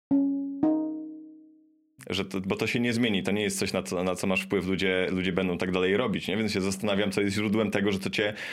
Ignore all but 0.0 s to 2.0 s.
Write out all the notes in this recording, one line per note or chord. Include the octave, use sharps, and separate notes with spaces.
C#4
D#4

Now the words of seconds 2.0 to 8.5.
Że to, bo to się nie zmieni, to nie jest coś, na co, na co masz wpływ, ludzie, ludzie będą tak dalej robić, nie? Więc się zastanawiam, co jest źródłem tego, że to cię